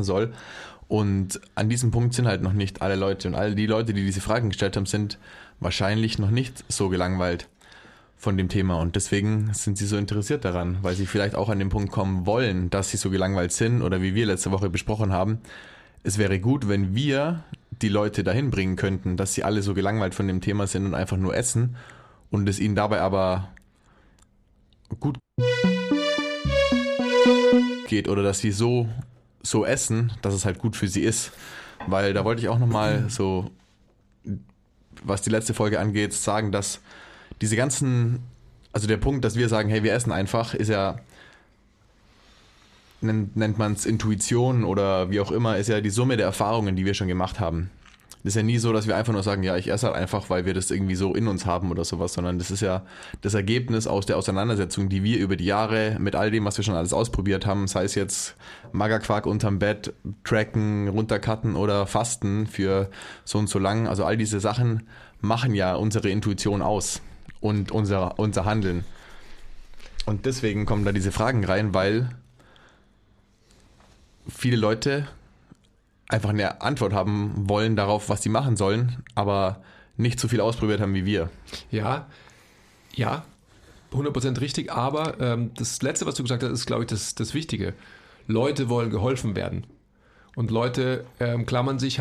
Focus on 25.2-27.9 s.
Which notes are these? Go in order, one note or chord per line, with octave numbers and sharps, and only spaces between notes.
B2 B4
F#3
D4 D5
D4
C#2 C#5
B3
B3 B4
B3
B3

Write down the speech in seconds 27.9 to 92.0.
geht oder dass sie so so essen, dass es halt gut für sie ist, weil da wollte ich auch noch mal so was die letzte Folge angeht sagen, dass diese ganzen also der Punkt, dass wir sagen, hey, wir essen einfach, ist ja, nennt, nennt man es Intuition oder wie auch immer, ist ja die Summe der Erfahrungen, die wir schon gemacht haben. Das ist ja nie so, dass wir einfach nur sagen, ja, ich esse halt einfach, weil wir das irgendwie so in uns haben oder sowas, sondern das ist ja das Ergebnis aus der Auseinandersetzung, die wir über die Jahre mit all dem, was wir schon alles ausprobiert haben, sei es jetzt Magerquark unterm Bett, Tracken, runtercutten oder Fasten für so und so lang. Also all diese Sachen machen ja unsere Intuition aus und unser, unser Handeln. Und deswegen kommen da diese Fragen rein, weil viele Leute einfach eine Antwort haben wollen darauf, was sie machen sollen, aber nicht so viel ausprobiert haben wie wir. Ja, ja, 100% richtig, aber ähm, das Letzte, was du gesagt hast, ist, glaube ich, das, das Wichtige. Leute wollen geholfen werden. Und Leute ähm, klammern sich